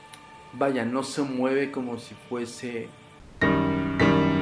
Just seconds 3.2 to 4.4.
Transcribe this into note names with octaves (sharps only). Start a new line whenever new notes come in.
F#2 D#3 G3 A#6
F#2 D#3 G3 B6